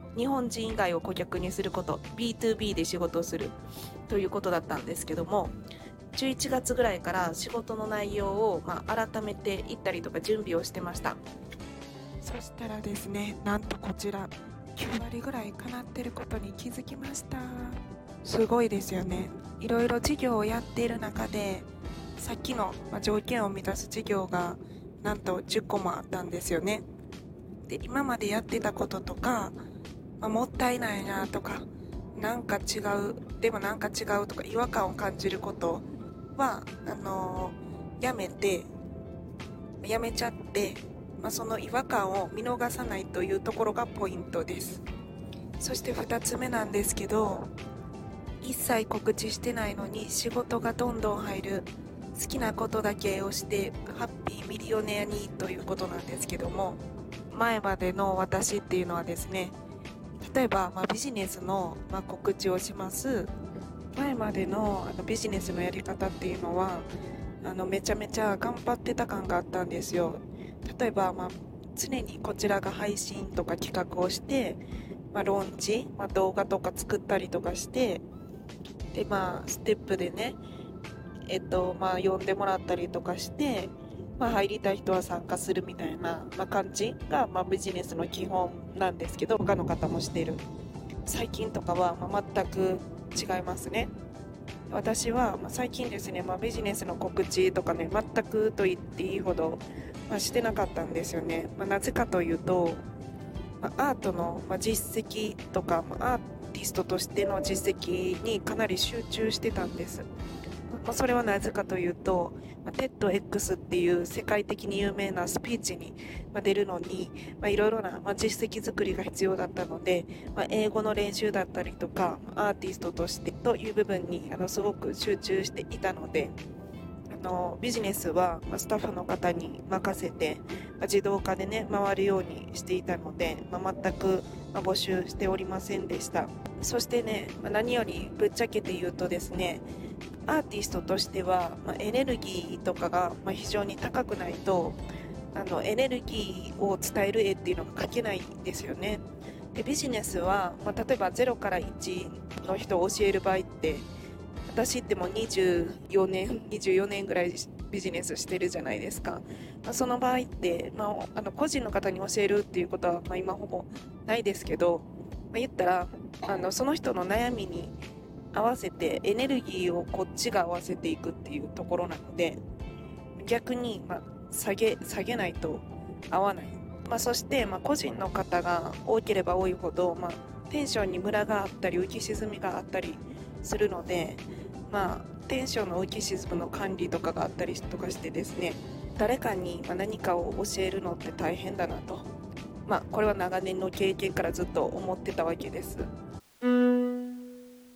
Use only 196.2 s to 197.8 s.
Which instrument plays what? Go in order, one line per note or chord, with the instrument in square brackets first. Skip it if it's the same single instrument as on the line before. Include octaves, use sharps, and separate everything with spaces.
[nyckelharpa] B3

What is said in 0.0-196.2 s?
日本人以外を顧客にすること B2B で仕事をする ということだったんですけども 11月ぐらいから仕事の内容を、まあ、改めていったりとか準備をしてました。そしたらですねなんとこちら 9割ぐらい叶ってることに気づきました。すごいですよね。いろいろ事業をやっている中でさっきの、ま条件を満たす事業が なんと10個もあったんですよね。で今までやってたこととか、あもったいないなとかなんか違うでもなんか違うとか違和感を感じることはあのーやめてやめちゃって、まあ、その違和感を見逃さないというところがポイントです。そして2つ目なんですけど 一切告知してないのに仕事がどんどん入る好きなことだけをしてハッピーミリオネアにということなんですけども前までの私っていうのはですね例えば、まあ、ビジネスの、まあ、告知をします。前までのあのビジネスのやり方っていうのはあのめちゃめちゃ頑張ってた感があったんですよ。例えば、まあ、常にこちらが配信とか企画をして、まあ、ローンチ、まあ、動画とか作ったりとかしてでまあステップでねえっとまあ呼んでもらったりとかしてまあ入りたい人は参加するみたいな、まあ、感じが、まあ、ビジネスの基本なんですけど他の方もしてる。最近とかは、まあ、全く違いますね。私は、まあ、最近ですね、まあ、ビジネスの告知とかね全くと言っていいほど、まあ、してなかったんですよね、ま、なぜかというと、ま、アートの、ま、実績とか、ま、アーティストとしての実績にかなり集中してたんです、まあ、それはなぜかというと、まあ、TEDx っていう世界的に有名なスピーチに 出るのに、いろいろな、まあ、実績作りが必要だったので、まあ、英語の練習だったりとか、アーティストとしてという部分にあのすごく集中していたので、のビジネスはスタッフの方に任せて、自動化でね、回るようにしていたので、まあ、全く募集しておりませんでした。そしてね、何よりぶっちゃけて言うとですね、アーティストとしては、まあ、エネルギーとかがまあ非常に高くないと、あのエネルギーを伝える絵っていうのが描けないんですよね。でビジネスは、まあ、例えば0から1の人を教える場合って 私ってもう24年24年ぐらい ビジネスしてるじゃないですか。まあ、その場合って、まあ、あの個人の方に教えるっていうことは、ま、今ほぼないですけど、ま、言ったらあのその人の悩みに合わせてエネルギーをこっちが合わせていくっていうところなので逆に、ま、下げ下げないと合わない、まあ、そして、ま、個人の方が多ければ多いほど、まあ、テンションにムラがあったり浮き沈みがあったりするので、まあ、テンションの浮き沈むの管理とかがあったりとかしてですね誰かに何かを教えるのって大変だなと、まあ、これは長年の経験からずっと思ってたわけです。